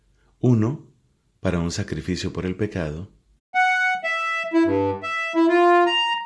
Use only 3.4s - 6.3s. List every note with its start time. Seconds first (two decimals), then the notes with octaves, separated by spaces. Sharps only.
3.55 F#5
4.04 E5
4.53 E4
4.65 G2
5.03 E5
5.35 E4
5.49 F4
5.86 A#5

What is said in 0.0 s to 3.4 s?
uno para un sacrificio por el pecado